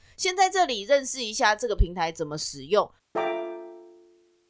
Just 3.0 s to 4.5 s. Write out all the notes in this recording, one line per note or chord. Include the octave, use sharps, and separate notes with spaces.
F4 A4 E5 G5 A#5 D6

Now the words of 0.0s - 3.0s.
先在这里认识一下这个平台怎么使用。